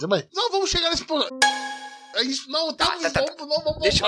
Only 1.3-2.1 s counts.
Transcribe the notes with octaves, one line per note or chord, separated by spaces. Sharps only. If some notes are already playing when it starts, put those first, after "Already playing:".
Already playing: C4
G#5